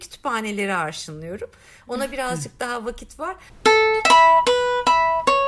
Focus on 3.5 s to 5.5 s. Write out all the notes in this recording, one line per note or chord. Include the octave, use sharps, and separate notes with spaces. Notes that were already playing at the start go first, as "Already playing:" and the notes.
A4
E5 B5
B4
E5 B5
C#5